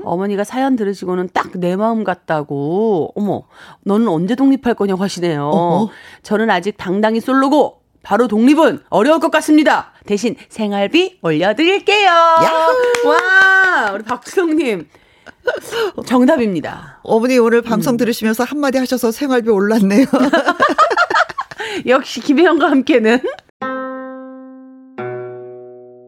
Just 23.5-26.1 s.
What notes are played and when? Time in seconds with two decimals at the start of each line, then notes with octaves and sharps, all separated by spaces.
23.62 C4
24.98 B2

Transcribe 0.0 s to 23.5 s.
어머니가 사연 들으시고는 딱 내 마음 같다고. 어머, 너는 언제 독립할 거냐 고 하시네요. 어허. 저는 아직 당당히 솔로고 바로 독립은 어려울 것 같습니다. 대신 생활비 올려드릴게요. 와, 우리 박춘옥님. 정답입니다. 어머니 오늘 음. 방송 들으시면서 한마디 하셔서 생활비 올랐네요. 역시 김혜영과 함께는